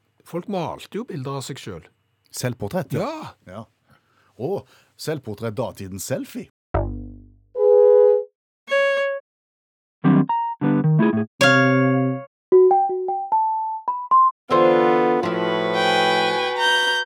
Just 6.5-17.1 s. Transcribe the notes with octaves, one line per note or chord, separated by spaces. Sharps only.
G1
G#4 B4
C#5
D#3 F#3 G3 C4 D4
A#5
D3 G3 B3 D4
D#3
A3 E4 F4 G#4
A2 G#4
C3 C#5 F5
F#4
G5
F#4
G5
A5
B5
C6
D3 E3 B3 F4 C5
A2 F3 E4 F#4 B4
G5 G#5
A#5 G6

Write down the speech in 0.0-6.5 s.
folk malte jo bilder av seg sjøl. Selvportrett? Ja! ja. Og selvportrett datidens selfie?